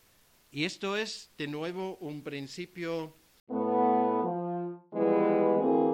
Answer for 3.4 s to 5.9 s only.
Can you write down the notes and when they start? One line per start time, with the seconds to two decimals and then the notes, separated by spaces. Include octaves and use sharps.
3.51 A2 A3 B3
4.23 F3
4.94 E3 F3 G3 G#3 B3
5.58 D2 E3 A#3 C4 G#4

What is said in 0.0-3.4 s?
Y esto es, de nuevo, un principio